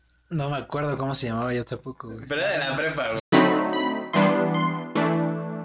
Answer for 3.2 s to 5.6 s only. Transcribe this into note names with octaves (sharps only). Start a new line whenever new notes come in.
D3 F#3 A3 C4 D#4 B5
B5
E3 G3 B3 D4 C6
C6
E3 A3 D4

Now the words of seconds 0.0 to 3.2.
no me acuerdo cómo se llamaba yo tampoco, güey. Pero era de la prepa, güey.